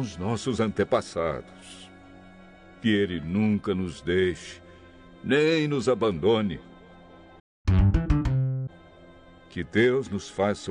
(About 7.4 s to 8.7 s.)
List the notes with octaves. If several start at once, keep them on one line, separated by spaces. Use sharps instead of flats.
F#2
G2
E3
D3
C3